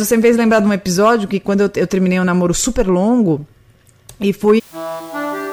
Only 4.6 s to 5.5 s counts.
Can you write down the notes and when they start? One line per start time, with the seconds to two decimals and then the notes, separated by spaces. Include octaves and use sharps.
4.72 E3
5.14 D4
5.33 G4